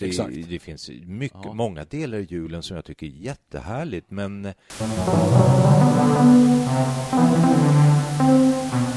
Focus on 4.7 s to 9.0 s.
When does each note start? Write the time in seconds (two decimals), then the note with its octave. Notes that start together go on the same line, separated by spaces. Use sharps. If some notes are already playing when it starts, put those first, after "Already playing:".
4.80 A2
4.97 F#2
5.07 F#3
5.13 G2 E3
5.31 B2
5.35 G3
5.39 F#3
5.47 C3
5.58 F#3
5.64 D3 G3
5.81 B3
5.90 D3
5.99 B3
6.16 B3
6.66 C3
7.13 C4
7.17 E3 B3
7.35 E3
7.43 C4
7.52 D3
8.20 C4
8.72 B2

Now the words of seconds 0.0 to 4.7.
Det, Exakt. det finns mycket, Ja. många delar i julen som jag tycker är jättehärligt, men